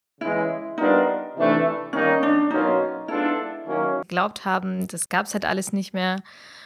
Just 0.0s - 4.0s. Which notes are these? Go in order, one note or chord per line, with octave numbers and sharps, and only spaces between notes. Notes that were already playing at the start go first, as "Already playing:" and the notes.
C#3 E3 G#3 E4
G3 B3 D4 D#4 F4 A#4
C3 E3 A3 D4
D#3 G3 A#3 C#4 D#4
D4
B2 F#3 A#3 C#4 D#4 F4
G#3 B3 D4 E4 F4 A4
D#3 F#3 A#3 C#4